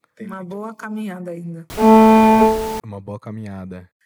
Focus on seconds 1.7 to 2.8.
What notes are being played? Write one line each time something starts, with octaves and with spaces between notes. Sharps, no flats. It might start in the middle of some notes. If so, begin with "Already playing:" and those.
A3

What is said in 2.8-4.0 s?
Uma boa caminhada.